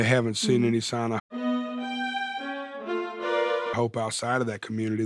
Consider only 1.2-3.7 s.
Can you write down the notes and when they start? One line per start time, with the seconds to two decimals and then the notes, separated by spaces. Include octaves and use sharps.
1.33 B3 D#5
1.81 G5
2.42 C#4
2.85 A3 F4
3.22 F4 A#4 B4 D5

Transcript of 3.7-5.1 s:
hope outside of that community.